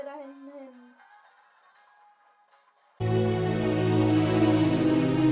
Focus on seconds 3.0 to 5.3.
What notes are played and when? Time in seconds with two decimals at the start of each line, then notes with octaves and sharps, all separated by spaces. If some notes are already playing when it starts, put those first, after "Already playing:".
Already playing: A2 E3 F#4
3.44 D#4
4.01 E4
4.29 D#4
4.59 C3 E3